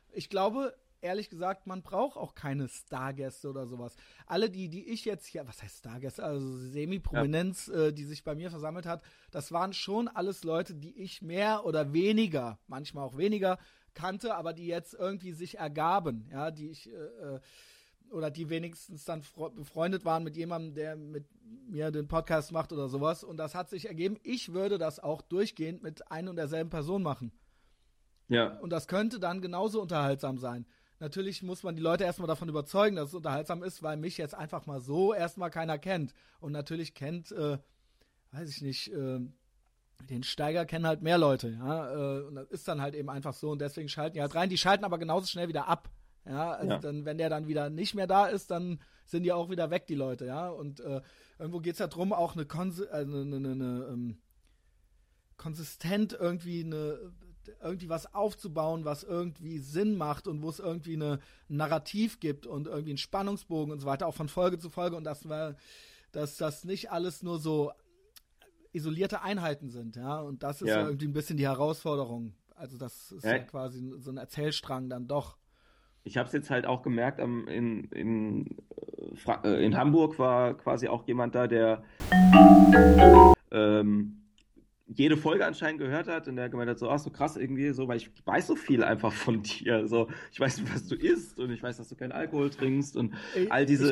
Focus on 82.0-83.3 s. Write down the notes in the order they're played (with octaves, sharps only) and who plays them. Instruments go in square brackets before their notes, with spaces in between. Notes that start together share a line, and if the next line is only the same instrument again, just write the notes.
[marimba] F#3
G3 D4 D#4 E5 F#5 G5
F5
D2 A4 B4 G#6
F4 F#4 G#4 C#5 F#5 G5
F#5 A#5 B5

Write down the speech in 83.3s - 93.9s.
ähm, jede Folge anscheinend gehört hat und der gemeint hat so, ach so krass irgendwie so, weil ich weiß so viel einfach von dir, so ich weiß, was du isst und ich weiß, dass du keinen Alkohol trinkst und ich, all diese.